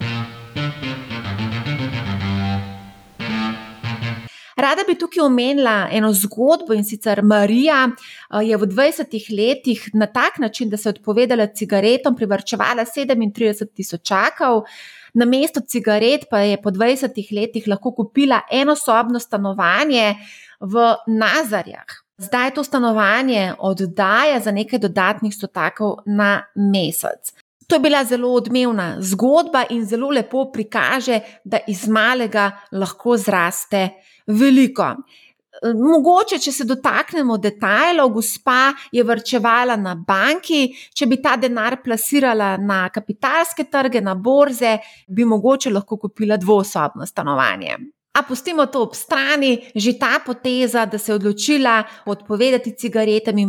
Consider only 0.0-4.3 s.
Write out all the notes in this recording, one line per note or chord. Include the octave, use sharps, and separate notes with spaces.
A#2
D3
C3
A#2
G2
A2
A#2
D3
C3
A#2
G2
G2
A#2
A2
A#2
A#2